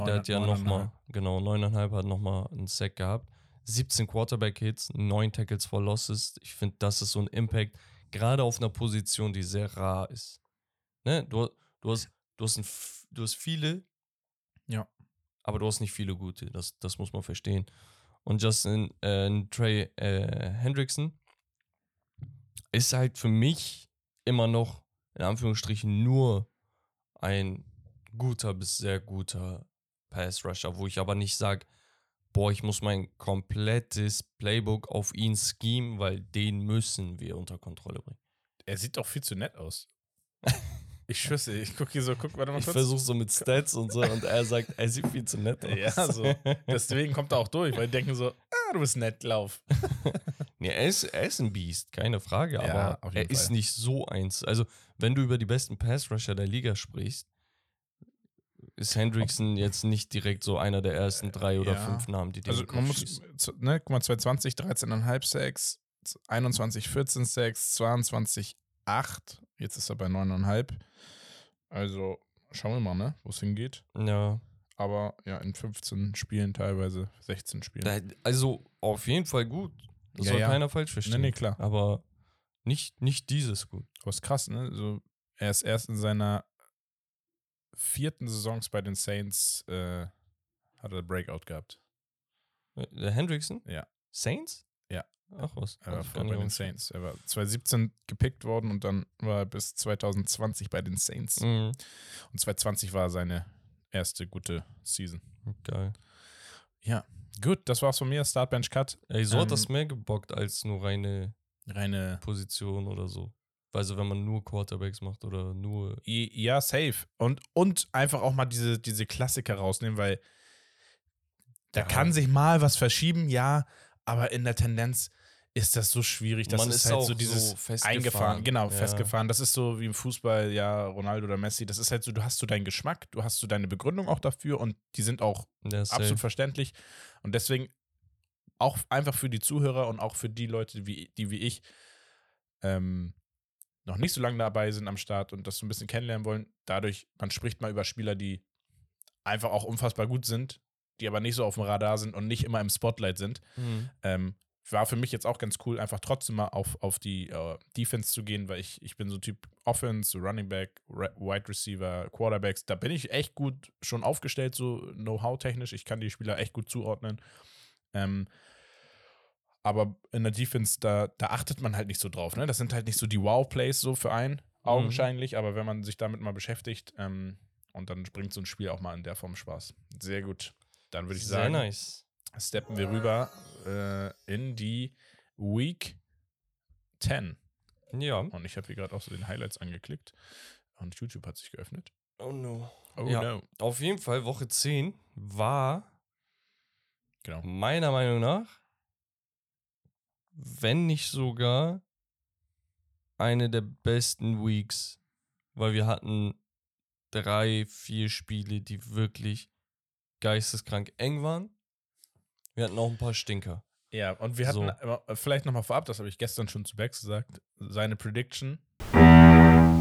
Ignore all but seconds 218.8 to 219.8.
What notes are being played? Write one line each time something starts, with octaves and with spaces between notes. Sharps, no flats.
E2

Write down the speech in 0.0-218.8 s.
Der hat ja nochmal, genau, 9,5 hat nochmal einen Sack gehabt. 17 Quarterback-Hits, 9 Tackles for Losses. Ich finde, das ist so ein Impact, gerade auf einer Position, die sehr rar ist. Ne? Du, du, hast, du, hast ein, du hast viele, Ja. aber du hast nicht viele gute. Das, das muss man verstehen. Und Justin äh, Trey äh, Hendrickson ist halt für mich immer noch, in Anführungsstrichen, nur ein guter bis sehr guter Pass-Rusher, wo ich aber nicht sage, boah, ich muss mein komplettes Playbook auf ihn schemen, weil den müssen wir unter Kontrolle bringen. Er sieht doch viel zu nett aus. Ich schwöre, ich gucke hier so, guck, warte mal Ich kurz. versuche so mit Stats und so und er sagt, er sieht viel zu nett aus. Ja, so. Deswegen kommt er auch durch, weil die denken so, ah, du bist nett, lauf. Nee, er ist, er ist ein Biest, keine Frage, Ja, aber er jeden ist Fall. nicht so eins. Also, wenn du über die besten Pass-Rusher der Liga sprichst, ist Hendrickson jetzt nicht direkt so einer der ersten drei oder Ja. fünf Namen, die dir Also man muss, ne, guck mal, 2020 13,5 Sacks, 21 14 Sacks, 22 8, jetzt ist er bei 9,5. Also schauen wir mal, ne, wo es hingeht. Ja, Aber ja, in 15 Spielen teilweise, 16 Spielen. Also auf jeden Fall gut. Das Ja, soll ja. keiner falsch verstehen. Nee, nee, klar. Aber nicht, nicht dieses gut. Aber ist krass, ne? So, er ist erst in seiner vierten Saisons bei den Saints, äh, hat er Breakout gehabt. Äh, Der Hendrickson? Ja. Saints? Ach was. Er war gar bei den Saints. Er war 2017 gepickt worden und dann war er bis 2020 bei den Saints. Mhm. Und 2020 war seine erste gute Season. Geil. Ja, gut, das war's von mir. Startbench Cut. Ey, so Ähm, hat das mehr gebockt als nur reine Reine. Position oder so. Also wenn man nur Quarterbacks macht oder nur. Ja, safe. Und, und einfach auch mal diese, diese Klassiker rausnehmen, weil da Ja. kann sich mal was verschieben, ja, aber in der Tendenz ist das so schwierig. Das Man ist, ist halt so dieses so festgefahren. eingefahren, genau, Ja. festgefahren. Das ist so wie im Fußball, ja, Ronaldo oder Messi. Das ist halt so, du hast so deinen Geschmack, du hast so deine Begründung auch dafür und die sind auch safe. absolut verständlich. Und deswegen auch einfach für die Zuhörer und auch für die Leute, wie, die wie ich ähm, noch nicht so lange dabei sind am Start und das so ein bisschen kennenlernen wollen. Dadurch, man spricht mal über Spieler, die einfach auch unfassbar gut sind, die aber nicht so auf dem Radar sind und nicht immer im Spotlight sind. Mhm. Ähm, war für mich jetzt auch ganz cool, einfach trotzdem mal auf, auf die äh, Defense zu gehen, weil ich, ich bin so Typ Offense, Running Back, Re Wide Receiver, Quarterbacks. Da bin ich echt gut schon aufgestellt, so Know-how-technisch. Ich kann die Spieler echt gut zuordnen. Ähm, aber in der Defense, da, da achtet man halt nicht so drauf. Ne? Das sind halt nicht so die Wow-Plays so für einen, augenscheinlich. Aber wenn man sich damit mal beschäftigt, ähm, und dann bringt so ein Spiel auch mal in der Form Spaß. Sehr gut. Dann würde ich Sehr sagen, nice. steppen wir rüber äh, in die Week 10. Ja. Und ich habe hier gerade auch so den Highlights angeklickt. Und YouTube hat sich geöffnet. Oh no. Oh Ja. no. Auf jeden Fall, Woche 10 war Genau. meiner Meinung nach, wenn nicht sogar eine der besten Weeks, weil wir hatten drei, vier Spiele, die wirklich geisteskrank eng waren. Wir hatten auch ein paar Stinker. Ja, und wir hatten So. vielleicht nochmal vorab, das habe ich gestern schon zu Bex gesagt, seine Prediction,